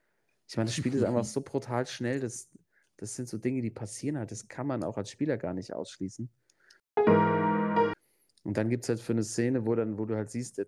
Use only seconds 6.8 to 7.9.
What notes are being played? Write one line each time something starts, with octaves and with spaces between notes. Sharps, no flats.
G#4
G#2 E3 G#3 A#4
A#4